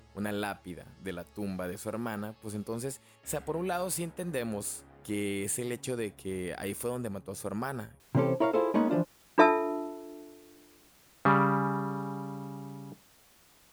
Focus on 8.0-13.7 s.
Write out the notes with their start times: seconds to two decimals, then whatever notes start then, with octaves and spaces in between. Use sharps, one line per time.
8.15 C3 E3 C4 C#4 G4 A4
8.40 E4 A#4 C#5 D5 F5
8.53 E4 F4 G#4 A4 C5
8.74 G#3 A#3 B3 C#4 D#4 B4
8.89 E3 F3 D4 F4
9.38 D4 F4 A4 E5 A5 E6
11.25 C#3 G3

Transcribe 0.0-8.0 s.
una lápida de la tumba de su hermana, pues entonces, o sea, por un lado sí entendemos que es el hecho de que ahí fue donde mató a su hermana